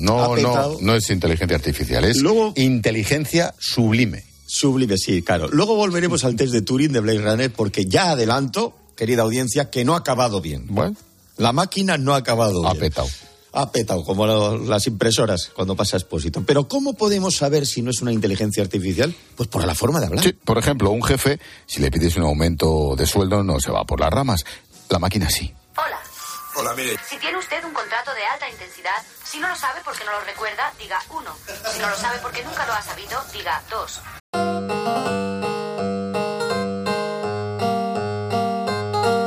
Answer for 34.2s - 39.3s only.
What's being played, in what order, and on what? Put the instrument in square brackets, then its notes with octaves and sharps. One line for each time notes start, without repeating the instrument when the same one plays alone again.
[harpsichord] G2 F4
D#3 G#3
A#3
C4
G2 D4
D#3 G#3
G2
D#3 G#3
A#4
G2 C5
D#3 G#3 C5
G#2
G3 A#3
G#2
G3 A#3
G#2 C5
G#4
G3 A#3 A#4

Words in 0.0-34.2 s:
No, Ha petado. no, no es inteligencia artificial, es inteligencia sublime. Sublime, sí, claro. Luego volveremos al test de Turing de Blade Runner porque ya adelanto, querida audiencia, que no ha acabado bien. Bueno. La máquina no ha acabado Ha bien. petado. Ha petado, como lo- las impresoras cuando pasa Expósito. Pero ¿cómo podemos saber si no es una inteligencia artificial? Pues por la forma de hablar. Sí, por ejemplo, un jefe, si le pides un aumento de sueldo, no se va por las ramas. La máquina sí. Hola. Hola, mire. Si tiene usted un contrato de alta intensidad, si no lo sabe porque no lo recuerda, diga uno. Si no lo sabe porque nunca lo ha sabido, diga dos.